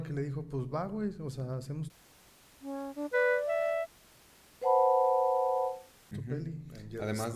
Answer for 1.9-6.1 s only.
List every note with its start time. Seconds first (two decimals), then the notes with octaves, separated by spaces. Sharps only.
2.61 C#4
2.95 D4
3.13 B4 D5
3.48 E5
4.61 B4 C5 F#5 A5 B5